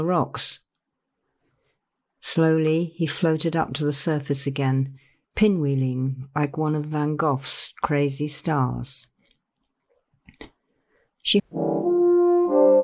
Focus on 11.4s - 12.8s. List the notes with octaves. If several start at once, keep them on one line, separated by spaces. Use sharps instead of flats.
D3 E3 G3 A#3 C#4
F4
G3 D4 C5